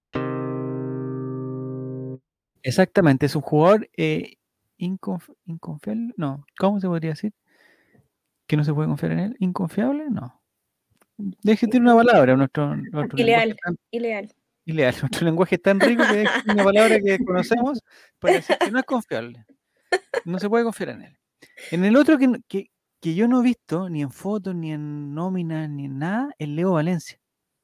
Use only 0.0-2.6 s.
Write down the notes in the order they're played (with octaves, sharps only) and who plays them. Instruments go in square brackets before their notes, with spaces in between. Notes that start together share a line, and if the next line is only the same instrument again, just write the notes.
[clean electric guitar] C3 D#3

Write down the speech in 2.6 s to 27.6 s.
Exactamente, es un jugador eh, inconfiable. No, ¿cómo se podría decir? Que no se puede confiar en él. ¿Inconfiable? No. Deje tiene una palabra. Nuestro, nuestro ileal, ileal. Ileal. Nuestro lenguaje es tan rico que es una palabra que conocemos para decir que no es confiable. No se puede confiar en él. En el otro que, que, que yo no he visto, ni en fotos, ni en nóminas, ni en nada, es Leo Valencia.